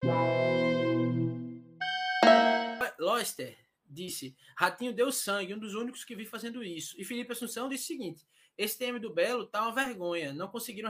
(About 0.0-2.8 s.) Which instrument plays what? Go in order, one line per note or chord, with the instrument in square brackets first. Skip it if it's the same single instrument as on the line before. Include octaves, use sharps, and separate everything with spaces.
[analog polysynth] B2 E3 [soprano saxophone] C5
[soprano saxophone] F#5 [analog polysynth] G6
[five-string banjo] A#3 E5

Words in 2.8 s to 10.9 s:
Loster disse: Ratinho deu sangue, um dos únicos que vi fazendo isso. E Felipe Assunção disse o seguinte: esse TM do Belo tá uma vergonha, não conseguiram